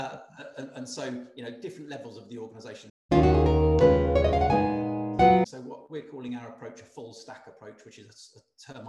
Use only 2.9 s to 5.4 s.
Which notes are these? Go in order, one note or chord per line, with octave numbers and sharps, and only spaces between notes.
D#2 D#3 A#3 C#4 F4
F#4
G#4
A#4
D#2 C#3 G#3 C#4 F4 B4
C#5
D#5
F5
F#5
A#2 G#3 B3 D#4 G#5
F#3 B3 F4 F#5